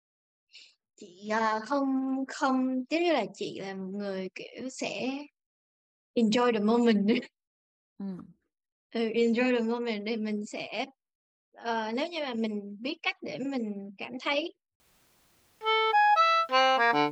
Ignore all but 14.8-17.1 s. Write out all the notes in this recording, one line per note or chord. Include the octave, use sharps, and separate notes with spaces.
A4
G#5
E5
C4
A#3
D3